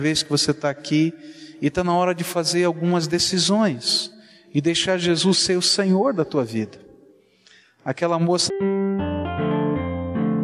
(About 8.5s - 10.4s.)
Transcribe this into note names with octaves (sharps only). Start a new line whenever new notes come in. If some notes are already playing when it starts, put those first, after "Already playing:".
Already playing: G4
G3
F2 D4
F4
D3 F3 A3
D4
F2 C4
D3 F3 A3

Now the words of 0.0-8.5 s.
vez que você está aqui, e está na hora de fazer algumas decisões e deixar Jesus ser o Senhor da tua vida. Aquela moça